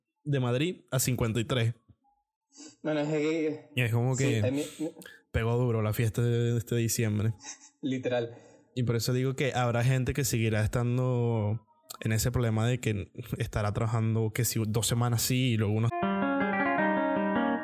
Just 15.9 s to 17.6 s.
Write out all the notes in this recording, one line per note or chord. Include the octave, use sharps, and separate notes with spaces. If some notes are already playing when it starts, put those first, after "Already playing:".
Already playing: F4
G3
C#4
G3 G#4
G4
C#4
F4
G3 D#4
C#4
G3
A#3 C#4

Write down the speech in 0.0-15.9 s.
de Madrid a 53. Bueno, es que... Y es como que pegó duro la fiesta de este diciembre. Literal. Y por eso digo que habrá gente que seguirá estando en ese problema de que estará trabajando que si dos semanas sí y luego una